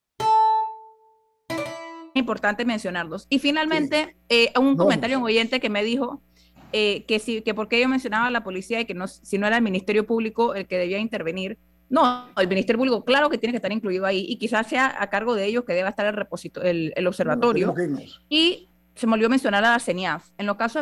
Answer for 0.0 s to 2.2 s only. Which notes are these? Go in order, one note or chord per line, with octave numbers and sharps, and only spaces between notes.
A4
E4
D4
E4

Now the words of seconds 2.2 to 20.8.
importante mencionarlos. Y finalmente, eh, un comentario un oyente que me dijo eh, que, si, que porque yo mencionaba a la policía y que no, si no era el Ministerio Público el que debía intervenir. No, el Ministerio Público, claro que tiene que estar incluido ahí y quizás sea a cargo de ellos que deba estar el, reposito, el, el observatorio. y se me olvidó mencionar a la CENIAF. En los casos